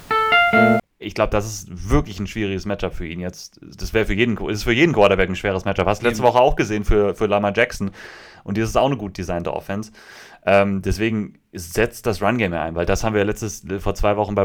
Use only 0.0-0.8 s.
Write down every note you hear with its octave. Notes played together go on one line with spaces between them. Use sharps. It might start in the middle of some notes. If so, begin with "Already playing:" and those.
A4
F5
A#2 A3 F5